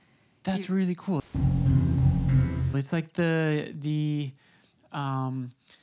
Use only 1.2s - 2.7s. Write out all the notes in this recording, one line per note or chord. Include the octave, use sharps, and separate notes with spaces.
F1 C#4
E2 C3
F1
E2 C3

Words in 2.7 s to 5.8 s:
It's like the the um,